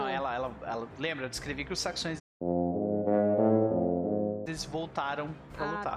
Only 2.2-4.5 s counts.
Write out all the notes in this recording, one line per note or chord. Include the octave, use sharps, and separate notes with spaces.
F2
G#2
G#2
A2
F2
G#2